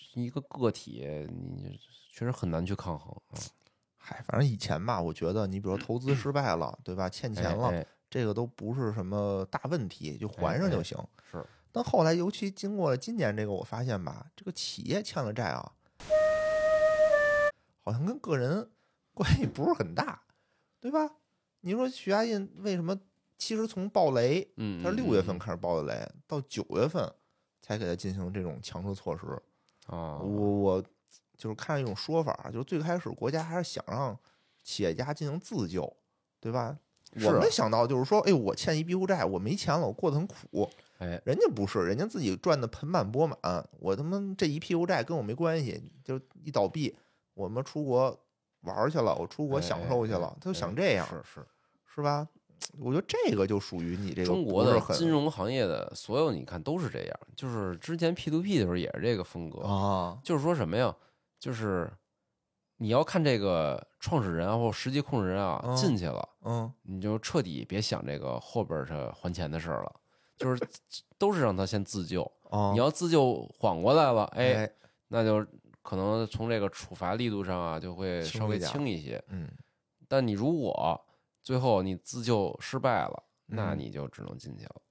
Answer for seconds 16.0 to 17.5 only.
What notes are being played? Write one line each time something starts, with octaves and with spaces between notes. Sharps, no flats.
D#5
D5